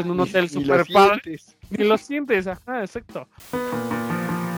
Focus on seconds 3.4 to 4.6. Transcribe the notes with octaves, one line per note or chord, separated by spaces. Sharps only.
B3
A#2
A#2
F3
F3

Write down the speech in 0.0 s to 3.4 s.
en un hotel super padre, ni lo sientes, ajá, exacto.